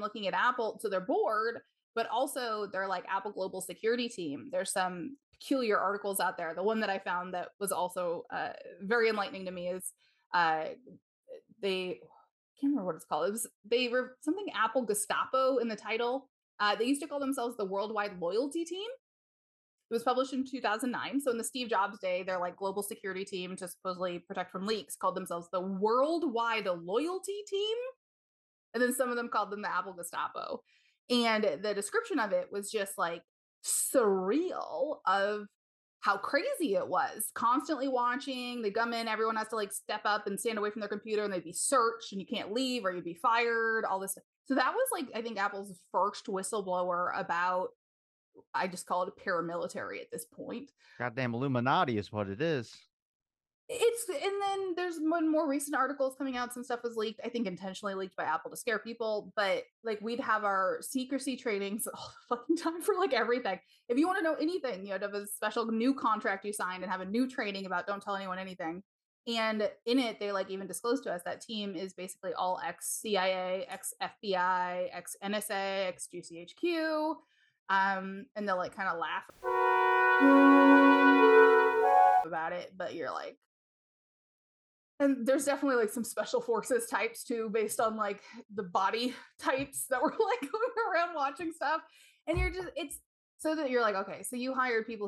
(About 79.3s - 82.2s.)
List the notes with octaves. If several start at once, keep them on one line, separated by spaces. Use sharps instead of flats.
F#4 A#4 B4
C#4
A4
C#5 F#5 G#5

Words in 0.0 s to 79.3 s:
looking at Apple to their board, but also their like Apple Global Security team. There's some peculiar articles out there. The one that I found that was also uh, very enlightening to me is uh, they I can't remember what it's called. It was they were something Apple Gestapo in the title. Uh, they used to call themselves the Worldwide Loyalty Team. It was published in 2009. So in the Steve Jobs day, their like global security team to supposedly protect from leaks called themselves the Worldwide Loyalty Team. And then some of them called them the Apple Gestapo. And the description of it was just like surreal of how crazy it was. Constantly watching, the in, everyone has to like step up and stand away from their computer and they'd be searched and you can't leave or you'd be fired, all this stuff. So that was like I think Apple's first whistleblower about I just call it a paramilitary at this point. Goddamn Illuminati is what it is. It's and then there's one more recent articles coming out. Some stuff was leaked, I think intentionally leaked by Apple to scare people. But like we'd have our secrecy trainings all the fucking time for like everything. If you want to know anything, you had to have a special new contract you signed and have a new training about don't tell anyone anything. And in it, they like even disclosed to us that team is basically all ex CIA, ex FBI, ex NSA, ex GCHQ. Um, and they'll like kind of laugh